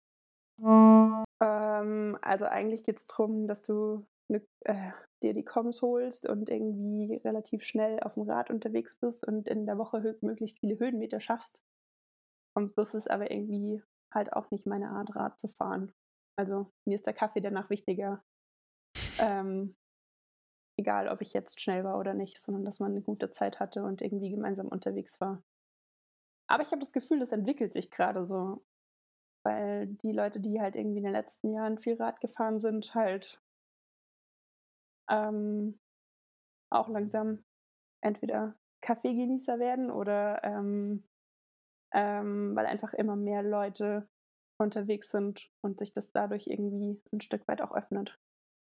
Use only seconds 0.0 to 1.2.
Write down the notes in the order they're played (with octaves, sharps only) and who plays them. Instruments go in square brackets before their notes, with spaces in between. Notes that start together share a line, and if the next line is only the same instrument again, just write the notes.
[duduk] A3